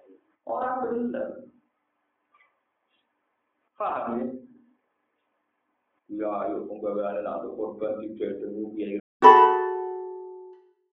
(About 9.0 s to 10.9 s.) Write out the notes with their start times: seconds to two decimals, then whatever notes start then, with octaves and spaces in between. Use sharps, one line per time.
9.22 F#4 G#4 A4 B5